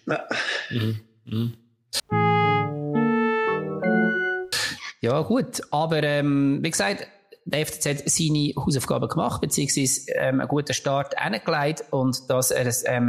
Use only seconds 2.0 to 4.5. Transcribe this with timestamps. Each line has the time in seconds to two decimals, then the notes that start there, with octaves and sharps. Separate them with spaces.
2.12 A2 E3 G#4
2.41 D3
2.95 A#3 A4
3.47 G2 D#3 G4 C#6 E6
3.82 F3 F#3 A3 C#5 F#5 F#6 C7
4.13 F#4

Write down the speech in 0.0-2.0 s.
Ja. Mhm. Mhm.